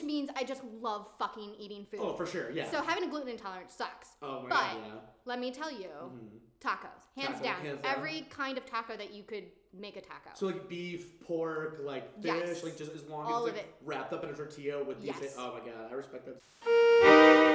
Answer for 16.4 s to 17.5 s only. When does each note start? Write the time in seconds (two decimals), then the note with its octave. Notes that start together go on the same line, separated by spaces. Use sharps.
16.65 A#4
17.03 D#4 G4 B4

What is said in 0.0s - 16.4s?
means I just love fucking eating food. oh, for sure. Yeah. So having a gluten intolerance sucks. oh my but god. Yeah. let me tell you, Mhm. tacos, hands Taco, down. hands down. Every kind of taco that you could make a taco. So like beef, pork, like fish, Yes. like just as long All as it's like it. wrapped up in a tortilla with these. Yes. Oh my god, I respect that